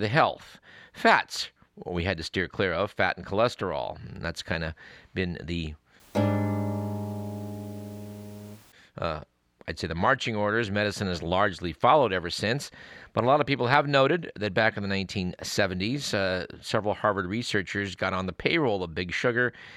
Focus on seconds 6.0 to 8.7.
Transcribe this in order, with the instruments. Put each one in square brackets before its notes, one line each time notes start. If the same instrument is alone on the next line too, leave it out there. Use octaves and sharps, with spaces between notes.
[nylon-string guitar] G#2 G3 D4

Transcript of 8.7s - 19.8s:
uh, I'd say, the marching orders medicine has largely followed ever since. But a lot of people have noted that back in the 1970s, uh, several Harvard researchers got on the payroll of Big Sugar,